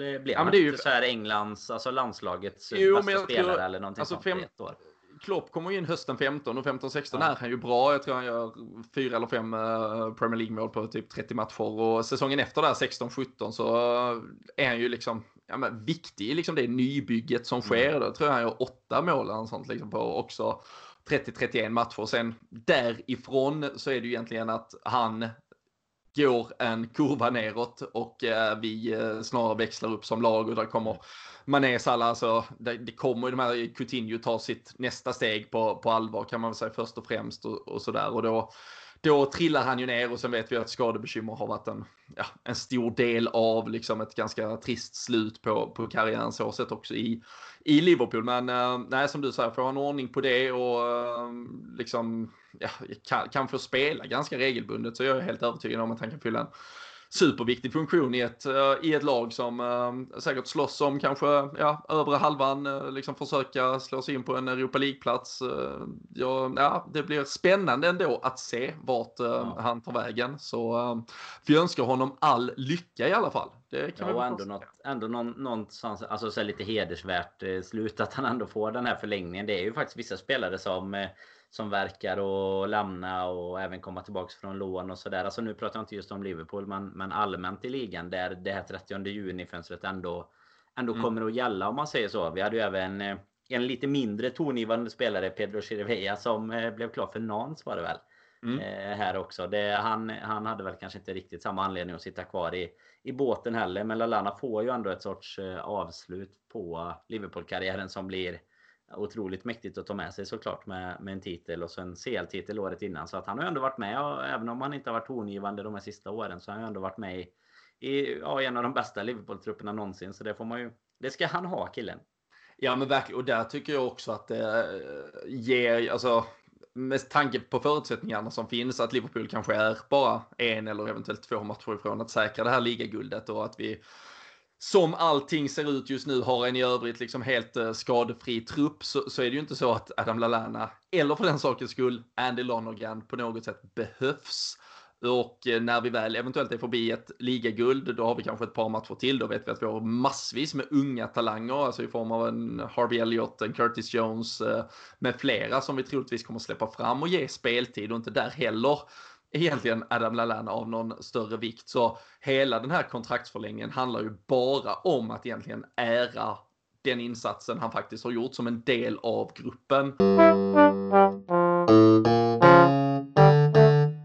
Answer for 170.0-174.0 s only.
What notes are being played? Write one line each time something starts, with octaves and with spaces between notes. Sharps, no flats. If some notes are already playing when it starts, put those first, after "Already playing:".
Already playing: G2
E4
D4
G3
F3
A2
A#2
C#3 F3
D3 G3
D3 A3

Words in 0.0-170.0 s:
Blev ja, han inte ju... så här Englands, alltså land landslagets jo, bästa spelare tror, eller någonting alltså sånt fem, ett år. Klopp kommer in hösten 15 och 15-16 ja. är han ju bra. Jag tror han gör fyra eller fem uh, Premier League-mål på typ 30 matcher. Och säsongen efter där 16-17 så uh, är han ju liksom ja, men, viktig i liksom det nybygget som sker. Mm. Då tror jag han gör åtta mål eller sånt liksom på också 30-31 matcher. Sen därifrån så är det ju egentligen att han går en kurva neråt och eh, vi eh, snarare växlar upp som lag och där kommer Mané, Salah, alltså det, det kommer ju de här Coutinho ta sitt nästa steg på, på allvar kan man väl säga först och främst och, och sådär. Och då då trillar han ju ner och sen vet vi att skadebekymmer har varit en, ja, en stor del av liksom ett ganska trist slut på, på karriären så sett också i, i Liverpool. Men äh, nej, som du säger, får han ordning på det och äh, liksom ja, kan, kan få spela ganska regelbundet så jag är helt övertygad om att han kan fylla en superviktig funktion i ett, uh, i ett lag som uh, säkert slåss om kanske ja, övre halvan, uh, liksom försöka slå sig in på en Europa League-plats. Ja, ja, det blir spännande ändå att se vart ja. han tar vägen. Så vi önskar honom all lycka i alla fall. Det kan ja, och ändå, något, ändå någon, någonstans, alltså så lite hedersvärt slut att han ändå får den här förlängningen. Det är ju faktiskt vissa spelare som som verkar att lämna och även komma tillbaka från lån och sådär. Alltså nu pratar jag inte just om Liverpool men, men allmänt i ligan där det här 30 juni-fönstret ändå, ändå mm. kommer att gälla om man säger så. Vi hade ju även eh, en lite mindre tongivande spelare, Pedro Chirivella, som eh, blev klar för Nans var det väl. Mm. Eh, här också. Det, han, han hade väl kanske inte riktigt samma anledning att sitta kvar i, i båten heller. Men Lallana får ju ändå ett sorts avslut på Liverpool-karriären som blir otroligt mäktigt att ta med sig såklart med, med en titel och så en CL-titel året innan. Så att han har ändå varit med och även om han inte har varit tongivande de här sista åren så har han ändå varit med i, i ja, en av de bästa Liverpool-trupperna någonsin. Så det får man ju, det ska han ha killen. Ja men verkligen och där tycker jag också att det ger, alltså med tanke på förutsättningarna som finns att Liverpool kanske är bara en eller eventuellt två matcher ifrån att säkra det här ligaguldet och att vi som allting ser ut just nu har en i övrigt liksom helt eh, skadefri trupp så, så, är det ju inte så att Adam Lallana eller för den sakens skull Andy Lonergan på något sätt behövs. Och eh, när vi väl eventuellt är förbi ett ligaguld, då har vi kanske ett par matcher till. Då vet vi att vi har massvis med unga talanger, alltså i form av en Harvey Elliott, en Curtis Jones eh, med flera som vi troligtvis kommer släppa fram och ge speltid och inte där heller egentligen Adam Lallana av någon större vikt. Så hela den här kontraktsförlängningen handlar ju bara om att egentligen ära den insatsen han faktiskt har gjort som en del av gruppen.